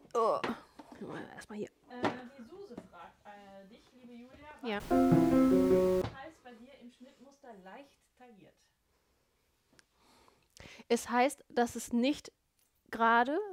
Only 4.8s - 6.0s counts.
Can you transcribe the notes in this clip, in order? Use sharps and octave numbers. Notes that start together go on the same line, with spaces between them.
C4 F4
E3
C4
F#3
F#3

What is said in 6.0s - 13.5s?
heißt bei dir im Schnittmuster leicht tailliert? Es heißt, dass es nicht gerade